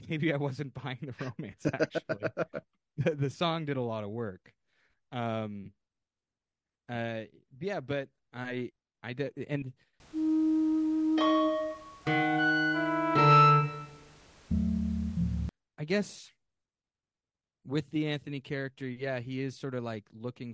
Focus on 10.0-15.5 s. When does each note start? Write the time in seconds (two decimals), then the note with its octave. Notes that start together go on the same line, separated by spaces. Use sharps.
10.13 D#4
11.18 D#5 C#6
12.07 D#3 F#5
12.38 F#6
12.74 E4
13.15 D3 A#4 E6
14.50 D#2 F#3 A3
15.17 D1 F3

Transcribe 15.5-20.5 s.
I guess with the Anthony character, yeah, he is sort of like looking